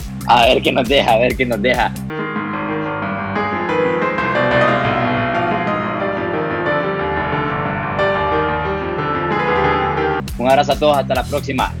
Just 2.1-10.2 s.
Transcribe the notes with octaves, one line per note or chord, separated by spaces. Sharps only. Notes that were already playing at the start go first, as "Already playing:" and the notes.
Already playing: D#3
G#3
G#2
G#1
D#3
G#1
G2
G#1
G#3 G#4
F2
D#3 B4
F2
G#3 C5
C2 C5
B2 D5
C2 D5
D#5
G#3 F5
B1
B2
B1
F3 F5
G#3
G#2 D#5
G#1
G3 D5
F2
D#3
F2
D3 D5
G3
D#2
F1
D3
G1
G2
G1
G3 D5
D#2
D#3
D#2
G3
F2
D3
F2
G#3 G#4
B4
D#2 G#4
G4
D3 G#4
D#2
D#3 G4